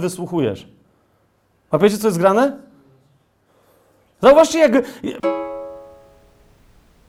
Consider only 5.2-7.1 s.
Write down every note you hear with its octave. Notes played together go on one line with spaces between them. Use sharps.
E4 G#4 C#5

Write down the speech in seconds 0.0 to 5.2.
wysłuchujesz. A wiecie, co jest grane? Zauważcie, jak,